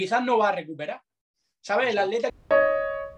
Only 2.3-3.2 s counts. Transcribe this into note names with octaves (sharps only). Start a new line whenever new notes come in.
C#5 D#5